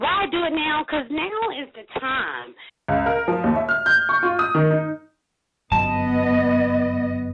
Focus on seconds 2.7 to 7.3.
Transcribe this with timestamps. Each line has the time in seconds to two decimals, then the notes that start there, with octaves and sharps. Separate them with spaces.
2.88 C#2
3.06 A#4
3.28 F3
3.44 D#2
3.56 E5
3.69 F6
3.86 G6
4.09 C#6
4.23 F4
4.39 D#6
4.55 D#3
4.71 D#4
5.72 G1 F#2 B3 D#5 A5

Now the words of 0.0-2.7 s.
Why do it now? Because now is the time.